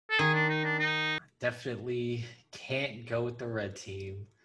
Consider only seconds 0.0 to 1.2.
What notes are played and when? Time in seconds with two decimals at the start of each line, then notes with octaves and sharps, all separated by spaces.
0.10 A4
0.19 D#3 G#4
0.34 D4
0.49 D#4
0.64 D4
0.79 D#4